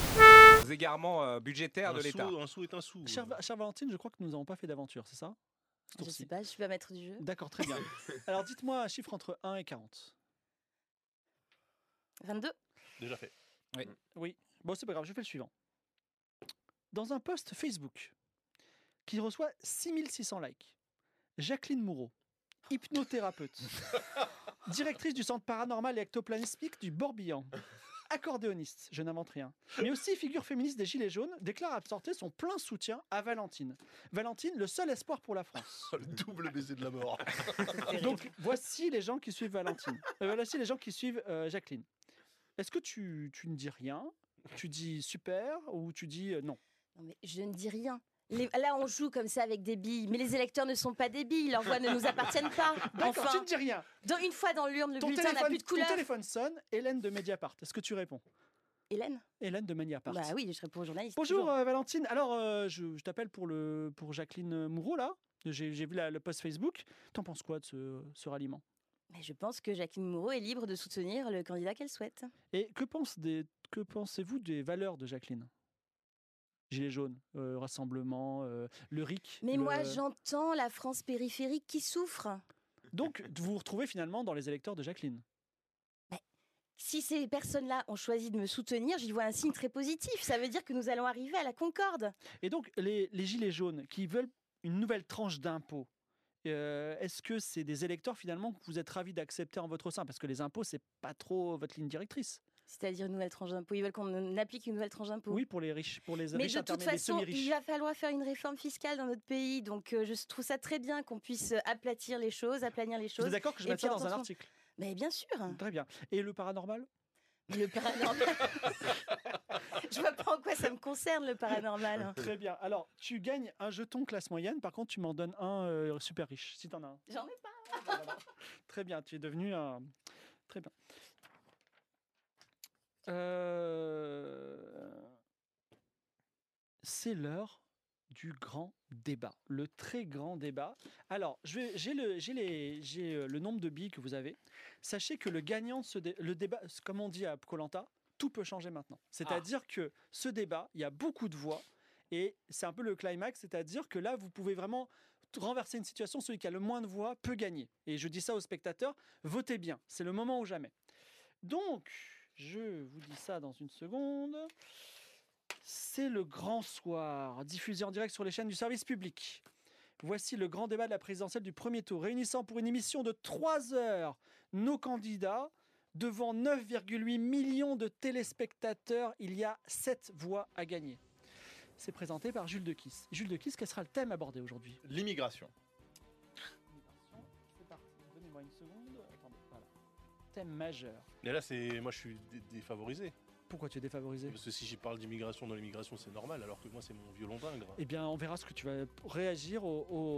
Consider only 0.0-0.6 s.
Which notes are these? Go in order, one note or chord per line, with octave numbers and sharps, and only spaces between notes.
A4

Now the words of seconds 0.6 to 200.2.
égarements euh, budgétaires Un de l'État. un sou est un sou. Chère Valentine, je crois que nous n'avons pas fait d'aventure, c'est ça? Je tour-ci. sais pas, je suis pas maître du jeu. D'accord, très bien. Alors dites-moi un chiffre entre 1 et 40. 22. Déjà fait. Oui, bon, c'est pas grave, je fais le suivant. Dans un post Facebook qui reçoit 6600 likes, Jacqueline Moureau, hypnothérapeute, directrice du centre paranormal et ectoplanismique du Morbihan, accordéoniste, je n'invente rien, mais aussi figure féministe des Gilets jaunes, déclare apporter son plein soutien à Valentine. Valentine, le seul espoir pour la France. le double baiser de la mort. Donc voici les gens qui suivent Valentine. Euh, voici les gens qui suivent euh, Jacqueline. Est-ce que tu, tu ne dis rien? Tu dis super ou tu dis euh, non? Non, mais je ne dis rien. Les- Là, on joue comme ça avec des billes, mais les électeurs ne sont pas des billes, leurs voix ne nous appartiennent pas. D'accord, tu Enfin, ne dis rien. dans, une fois dans l'urne, le Ton bulletin n'a plus de ton couleur. téléphone sonne, Hélène de Mediapart. Est-ce que tu réponds Hélène Hélène de Mediapart. Bah oui, je réponds aux journalistes. Bonjour euh, Valentine. Alors, euh, je, je t'appelle pour, le, pour Jacqueline Moureau, là. J'ai vu la- le post Facebook. T'en penses quoi de ce, ce ralliement? Mais je pense que Jacqueline Moreau est libre de soutenir le candidat qu'elle souhaite. Et que, pense des, que pensez-vous des valeurs de Jacqueline? Gilets jaunes, euh, rassemblement, euh, le RIC. Mais le- moi, j'entends la France périphérique qui souffre. Donc, vous vous retrouvez finalement dans les électeurs de Jacqueline. Si ces personnes-là ont choisi de me soutenir, j'y vois un signe très positif. Ça veut dire que nous allons arriver à la concorde. Et donc, les, les Gilets jaunes qui veulent une nouvelle tranche d'impôts, euh, est-ce que c'est des électeurs finalement que vous êtes ravis d'accepter en votre sein? Parce que les impôts, c'est pas trop votre ligne directrice. C'est-à-dire une nouvelle tranche d'impôt. Ils veulent qu'on applique une nouvelle tranche d'impôt. Oui, pour les riches, pour les Mais riches de toute façon, il va falloir faire une réforme fiscale dans notre pays. Donc, euh, je trouve ça très bien qu'on puisse aplatir les choses, aplanir les Vous choses. êtes d'accord que je Et mette ça dans un article Mais bien sûr. Très bien. Et le paranormal? Le paranormal. je vois pas en quoi ça me concerne, le paranormal. Très bien. Alors, tu gagnes un jeton classe moyenne. Par contre, tu m'en donnes un euh, super riche, si tu en as un. J'en ai pas. Très bien, tu es devenu un. Très bien. Euh, C'est l'heure du grand débat, le très grand débat. Alors, j'ai le, les- euh, le nombre de billes que vous avez. Sachez que le gagnant de ce dé- le débat, comme on dit à Colanta, tout peut changer maintenant. C'est-à-dire que ce débat, il y a beaucoup de voix et c'est un peu le climax, c'est-à-dire que là, vous pouvez vraiment renverser une situation. Celui qui a le moins de voix peut gagner. Et je dis ça aux spectateurs, votez bien. C'est le moment ou jamais. Donc, je vous dis ça dans une seconde. C'est le grand soir, diffusé en direct sur les chaînes du service public. Voici le grand débat de la présidentielle du premier tour, réunissant pour une émission de 3 heures nos candidats devant 9,8 millions de téléspectateurs. Il y a 7 voix à gagner. C'est présenté par Jules Dequisse. Jules Dequisse, quel sera le thème abordé aujourd'hui? L'immigration. C'est parti. Donnez-moi une seconde. Thème majeur. Mais là, c'est moi, je suis dé- défavorisé. Pourquoi tu es défavorisé? Parce que si j'y parle d'immigration dans l'immigration, c'est normal, alors que moi, c'est mon violon d'ingre. Eh bien, on verra ce que tu vas réagir au-